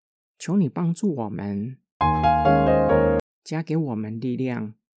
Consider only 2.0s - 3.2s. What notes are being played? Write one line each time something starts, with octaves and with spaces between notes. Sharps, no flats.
D#2 G#5 C6
F5 G#5
D#3 G#3 C#4 C#5 F5
C5 D#5
D#2 A#4 C#5